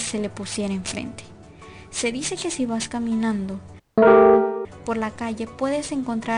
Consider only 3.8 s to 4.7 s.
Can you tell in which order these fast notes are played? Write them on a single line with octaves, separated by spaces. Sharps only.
A3 A#4 G4